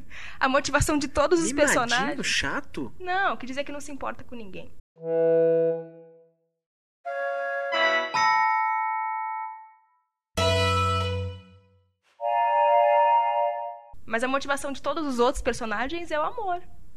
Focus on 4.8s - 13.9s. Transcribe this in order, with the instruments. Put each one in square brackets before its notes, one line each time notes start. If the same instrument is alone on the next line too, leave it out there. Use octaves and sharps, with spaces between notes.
[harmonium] E3
[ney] C#5 [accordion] F5
[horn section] B2 E4 B5
[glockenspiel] A5 B5 E6 A#6 C#7
[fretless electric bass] F#2 [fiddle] B4 [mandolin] E5
[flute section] D5 F5 G#5 A#5